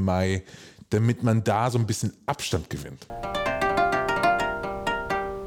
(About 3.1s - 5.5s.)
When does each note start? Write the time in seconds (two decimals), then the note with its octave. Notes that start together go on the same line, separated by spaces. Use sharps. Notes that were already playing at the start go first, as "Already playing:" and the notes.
Already playing: A#2
3.23 G3
3.35 D5
3.46 C3 C5
3.61 G4
3.69 G3
3.77 F4
3.92 C3 G4
4.08 A#4
4.16 G3
4.23 F4
4.39 C3 A#4
4.63 G3
4.86 C3 A#4
5.10 G3 G4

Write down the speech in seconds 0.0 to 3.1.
Mai, damit man da so ein bisschen Abstand gewinnt.